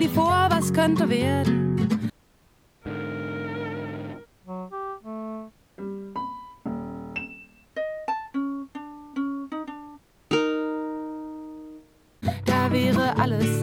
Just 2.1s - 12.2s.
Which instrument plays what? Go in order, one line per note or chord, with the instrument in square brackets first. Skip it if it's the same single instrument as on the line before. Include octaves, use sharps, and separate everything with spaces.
[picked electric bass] G#2 D3 [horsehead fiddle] A#4
[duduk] F#3
G4
A3
[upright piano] G3
B5
D#1
E7
[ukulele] D#5
A5
C#4
D4
C#4
D#4
D4
[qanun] D#4 A#4